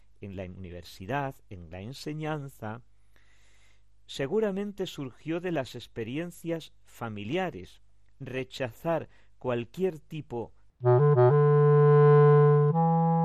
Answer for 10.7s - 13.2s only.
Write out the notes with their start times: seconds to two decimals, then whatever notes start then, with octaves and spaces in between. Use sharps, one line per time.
10.83 B2
10.99 D3
11.15 B2
11.30 D3
12.72 E3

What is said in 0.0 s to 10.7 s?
en la universidad, en la enseñanza, seguramente surgió de las experiencias familiares, rechazar cualquier tipo